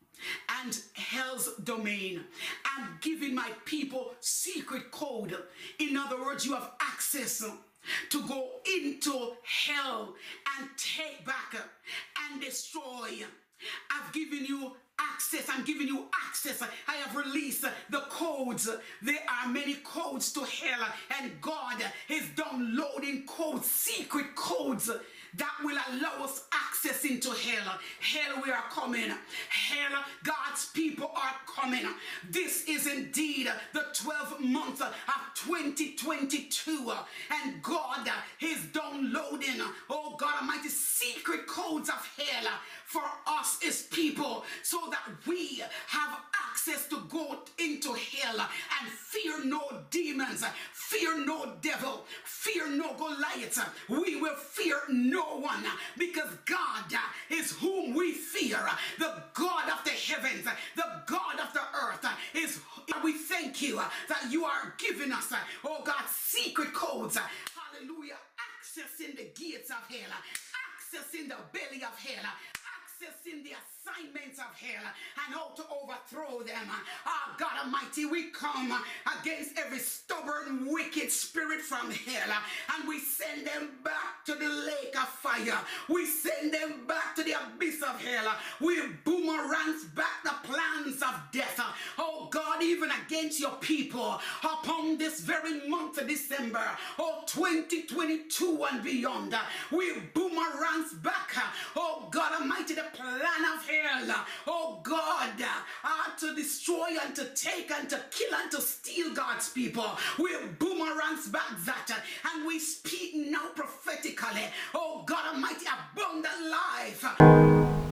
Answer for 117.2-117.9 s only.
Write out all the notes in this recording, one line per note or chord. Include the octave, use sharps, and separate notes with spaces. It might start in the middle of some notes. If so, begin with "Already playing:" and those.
Already playing: D#3 G#3 B3